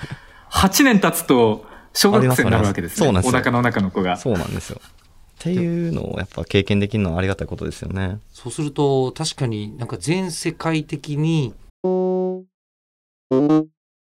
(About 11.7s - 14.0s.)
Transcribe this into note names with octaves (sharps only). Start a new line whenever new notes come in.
F#3
C3
D3
D#3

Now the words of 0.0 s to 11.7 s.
8年経つと、小学生になるわけですね。そうなんですよお腹の中の子が。そうなんですよ。っていうのをやっぱ経験できるのはありがたいことですよね。そうすると確かになんか全世界的に、